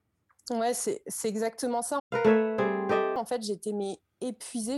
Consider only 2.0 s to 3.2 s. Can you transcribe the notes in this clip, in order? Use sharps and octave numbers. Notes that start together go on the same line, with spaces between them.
A#4 B4 F5
A3 B4 C#5 E5
G3 C4 G#4
G4 A4 D#5 E5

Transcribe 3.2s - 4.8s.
En fait, j'étais épuisée.